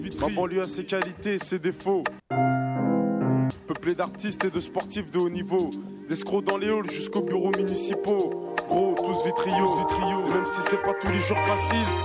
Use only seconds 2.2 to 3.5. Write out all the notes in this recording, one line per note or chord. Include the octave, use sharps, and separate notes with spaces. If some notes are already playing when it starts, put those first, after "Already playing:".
C3 F5
E3 G#3 C4
C3